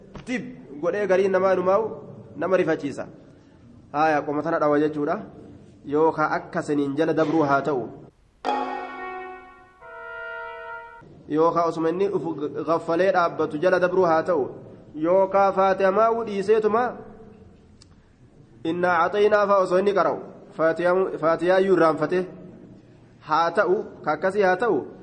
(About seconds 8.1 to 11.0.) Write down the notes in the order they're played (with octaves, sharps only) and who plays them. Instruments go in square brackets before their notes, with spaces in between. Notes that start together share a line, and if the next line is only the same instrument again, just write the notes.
[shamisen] C4 G5 G#5 [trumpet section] F4 F#4
[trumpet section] A#4 B4 E5